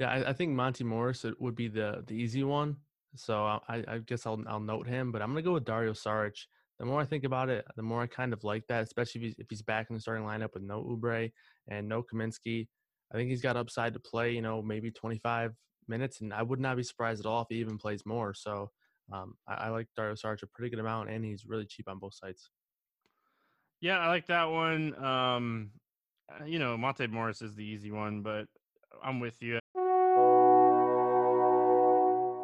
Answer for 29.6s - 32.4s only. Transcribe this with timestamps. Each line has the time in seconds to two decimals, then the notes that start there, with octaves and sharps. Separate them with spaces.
29.76 F#4
30.16 B2 D#4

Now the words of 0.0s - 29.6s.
Yeah, I, I think Monte Morris would be the the easy one. So I, I guess I'll I'll note him, but I'm gonna go with Dario Saric. The more I think about it, the more I kind of like that, especially if he's, if he's back in the starting lineup with no Oubre and no Kaminsky. I think he's got upside to play, you know, maybe 25 minutes, and I would not be surprised at all if he even plays more. So um, I, I like Dario Saric a pretty good amount, and he's really cheap on both sides. Yeah, I like that one. Um, uh, you know, Monte Morris is the easy one, but I'm with you.